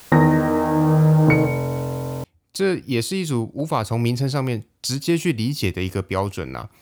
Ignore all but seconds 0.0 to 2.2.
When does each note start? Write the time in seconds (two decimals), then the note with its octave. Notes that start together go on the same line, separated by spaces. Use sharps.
0.12 E2 D#3 A#6
1.27 F1 C#7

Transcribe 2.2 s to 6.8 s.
这也是一组无法从名称上面直接去理解的一个标准呐。